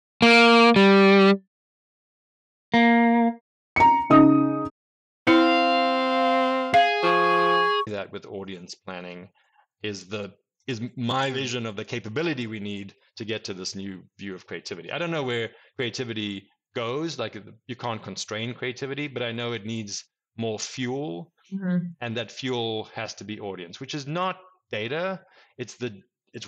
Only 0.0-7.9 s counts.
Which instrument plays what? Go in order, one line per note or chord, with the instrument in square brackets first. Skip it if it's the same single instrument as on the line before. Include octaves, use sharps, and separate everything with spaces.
[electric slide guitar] A#3
G3
[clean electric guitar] A#3
[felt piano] A#5 C#7
C#3 D#4 D#6
[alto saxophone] C4 [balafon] E4 [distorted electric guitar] F5
[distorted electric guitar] G#4 [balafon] F5
[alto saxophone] F3 [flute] C#6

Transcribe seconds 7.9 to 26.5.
that with audience planning is the is my vision of the capability we need to get to this new view of creativity. I don't know where creativity goes. Like you can't constrain creativity, but I know it needs more fuel, mm-hmm. and that fuel has to be audience, which is not data. It's the it's